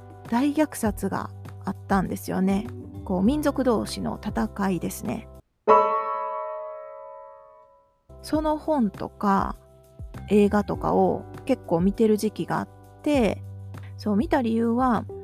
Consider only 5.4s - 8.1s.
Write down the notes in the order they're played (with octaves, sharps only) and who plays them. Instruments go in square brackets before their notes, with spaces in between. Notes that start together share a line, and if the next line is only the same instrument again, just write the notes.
[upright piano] A4 C#5 D#5 B5 C#6 E6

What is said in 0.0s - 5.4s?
大虐殺があったんですよね。こう、民族同士の戦いですね。